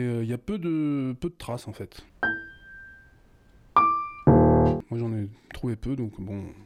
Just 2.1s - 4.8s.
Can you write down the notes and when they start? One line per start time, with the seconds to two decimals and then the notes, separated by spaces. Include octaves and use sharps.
2.23 G6
3.76 D6
4.27 D#1